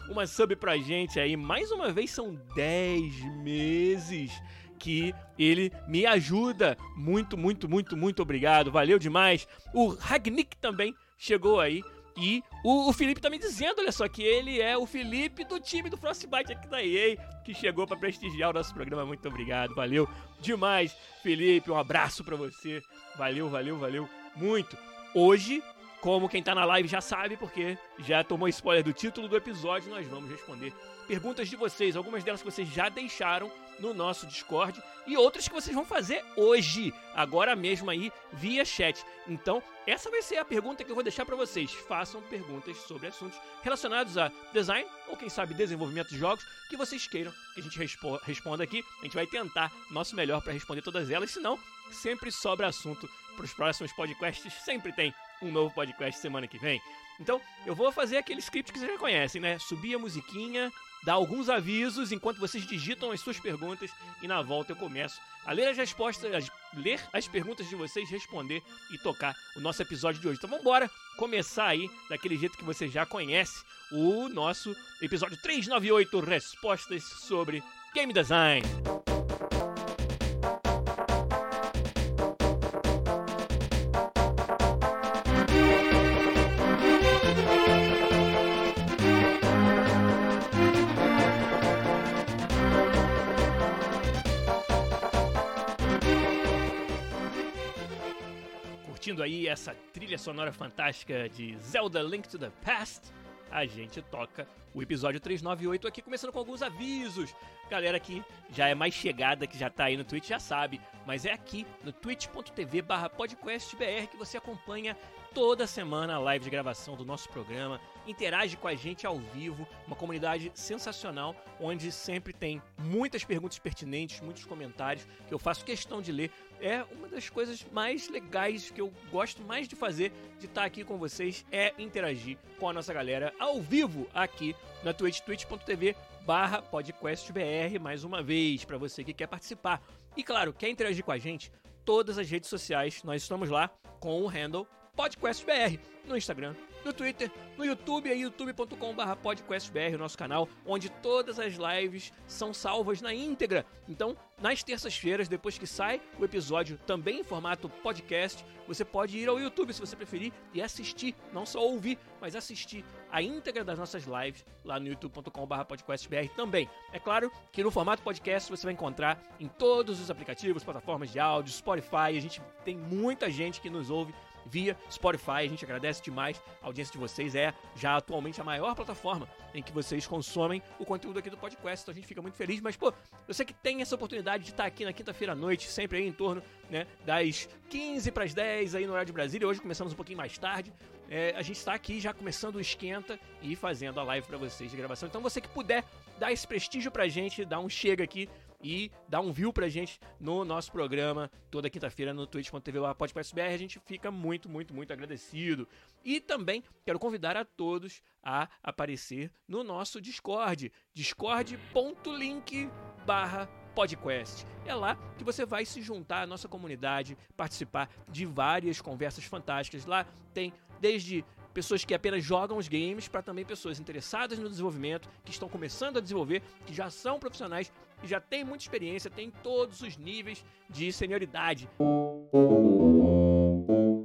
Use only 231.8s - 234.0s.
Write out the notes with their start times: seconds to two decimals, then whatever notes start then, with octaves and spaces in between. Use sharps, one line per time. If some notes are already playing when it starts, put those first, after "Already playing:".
Already playing: D3
232.33 C#3
232.49 A2
232.64 G2
232.78 E2
232.94 E2
233.01 F2
233.69 A2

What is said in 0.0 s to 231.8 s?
uma sub pra gente aí. Mais uma vez, são 10 meses que ele me ajuda. Muito, muito, muito, muito obrigado. Valeu demais. O Ragnick também chegou aí e o, o, Felipe tá me dizendo, olha só, que ele é o Felipe do time do Frostbite aqui da EA, que chegou para prestigiar o nosso programa. Muito obrigado, valeu demais, Felipe. Um abraço para você. Valeu, valeu, valeu muito. Hoje, como quem tá na live já sabe, porque já tomou spoiler do título do episódio, nós vamos responder perguntas de vocês, algumas delas que vocês já deixaram no nosso Discord e outras que vocês vão fazer hoje, agora mesmo aí, via chat. Então, essa vai ser a pergunta que eu vou deixar para vocês. Façam perguntas sobre assuntos relacionados a design ou quem sabe desenvolvimento de jogos que vocês queiram que a gente respo responda aqui. A gente vai tentar nosso melhor para responder todas elas, senão sempre sobra assunto para os próximos podcasts, sempre tem um novo podcast semana que vem. Então, eu vou fazer aquele script que vocês já conhecem, né? Subir a musiquinha, dar alguns avisos enquanto vocês digitam as suas perguntas e na volta eu começo a ler as respostas, a ler as perguntas de vocês, responder e tocar o nosso episódio de hoje. Então vamos embora começar aí daquele jeito que você já conhece, o nosso episódio 398 Respostas sobre Game Design. Curtindo aí essa trilha sonora fantástica de Zelda Link to the Past, a gente toca o episódio 398 aqui, começando com alguns avisos. Galera que já é mais chegada, que já tá aí no Twitch, já sabe, mas é aqui no twitch.tv barra podcastbr que você acompanha toda semana a live de gravação do nosso programa, interage com a gente ao vivo, uma comunidade sensacional, onde sempre tem muitas perguntas pertinentes, muitos comentários que eu faço questão de ler. É uma das coisas mais legais que eu gosto mais de fazer, de estar aqui com vocês, é interagir com a nossa galera ao vivo aqui na Twitch, twitch.tv barra podcastbr, mais uma vez, para você que quer participar. E claro, quer interagir com a gente? Todas as redes sociais, nós estamos lá com o handle podcastbr no Instagram, no Twitter, no YouTube, é youtube.com.br podcastbr, o nosso canal, onde todas as lives são salvas na íntegra. Então, nas terças-feiras, depois que sai o episódio também em formato podcast, você pode ir ao YouTube se você preferir e assistir, não só ouvir, mas assistir a íntegra das nossas lives lá no youtube.com.br podcastbr também. É claro que no formato podcast você vai encontrar em todos os aplicativos, plataformas de áudio, Spotify, a gente tem muita gente que nos ouve via Spotify. A gente agradece demais. A audiência de vocês é já atualmente a maior plataforma em que vocês consomem o conteúdo aqui do podcast. Então a gente fica muito feliz. Mas, pô, você que tem essa oportunidade de estar aqui na quinta-feira à noite, sempre aí em torno né, das 15 para as 10 aí no horário de Brasília. Hoje começamos um pouquinho mais tarde. É, a gente está aqui já começando o esquenta e fazendo a live para vocês de gravação. Então você que puder dar esse prestígio pra gente, dar um chega aqui e dar um view pra gente no nosso programa toda quinta-feira no twitch.tv podcastbr. A gente fica muito, muito, muito agradecido. E também quero convidar a todos a aparecer no nosso Discord, discord.link barra podcast. É lá que você vai se juntar à nossa comunidade, participar de várias conversas fantásticas. Lá tem desde pessoas que apenas jogam os games para também pessoas interessadas no desenvolvimento, que estão começando a desenvolver, que já são profissionais e já têm muita experiência, tem todos os níveis de senioridade